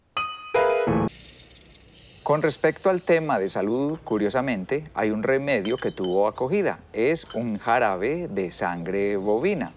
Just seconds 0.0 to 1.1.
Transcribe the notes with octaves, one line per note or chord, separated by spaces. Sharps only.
D#6 D#7 F#7
G#4 A#4 B4 E5 F5
D1 A#2 E3 A3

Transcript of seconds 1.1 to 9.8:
Con respecto al tema de salud, curiosamente, hay un remedio que tuvo acogida. Es un jarabe de sangre bovina.